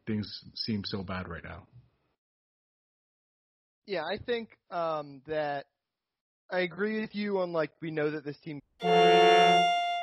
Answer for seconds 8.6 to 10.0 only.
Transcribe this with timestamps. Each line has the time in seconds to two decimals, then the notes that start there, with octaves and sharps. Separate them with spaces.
8.83 F3 F#3 A4 F5